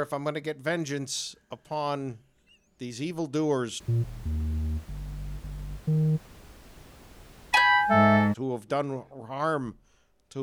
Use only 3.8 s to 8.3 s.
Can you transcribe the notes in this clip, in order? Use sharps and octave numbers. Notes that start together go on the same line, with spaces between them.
A#2
D#1
D#2
G1
G1
D#3
G#5 B5 G6
G#2 A4 E5